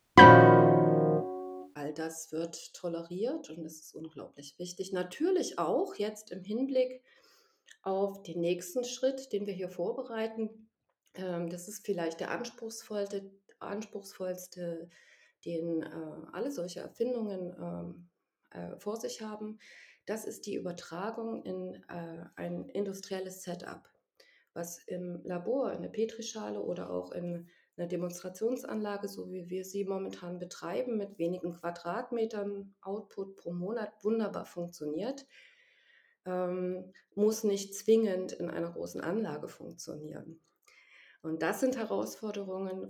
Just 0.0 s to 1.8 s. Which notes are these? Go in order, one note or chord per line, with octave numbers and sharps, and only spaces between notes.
A#2 D#3 F3 C#4 F#4 B5 G6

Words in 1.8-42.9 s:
all das wird toleriert und das ist unglaublich wichtig. Natürlich auch jetzt im Hinblick auf den nächsten Schritt, den wir hier vorbereiten. Ähm, das ist vielleicht der anspruchsvollste, anspruchsvollste den äh, alle solche Erfindungen ähm, äh, vor sich haben. Das ist die Übertragung in äh, ein industrielles Setup, was im Labor, in der Petrischale oder auch in einer Demonstrationsanlage, so wie wir sie momentan betreiben, mit wenigen Quadratmetern Output pro Monat wunderbar funktioniert, ähm, muss nicht zwingend in einer großen Anlage funktionieren. Und das sind Herausforderungen,